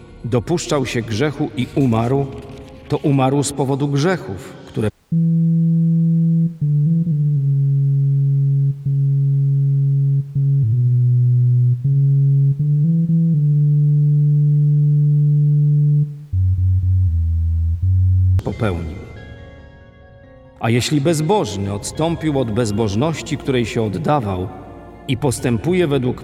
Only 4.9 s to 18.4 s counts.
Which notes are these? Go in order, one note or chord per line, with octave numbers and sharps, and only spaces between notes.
E3
D3
E3
E3
D3
C#3
C#3
C#3
A2
B2
C#3
D3
E3
E3
D3
F#2
F#2
F#2
E2
F#2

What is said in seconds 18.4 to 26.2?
popełnił. A jeśli bezbożny odstąpił od bezbożności, której się oddawał, i postępuje według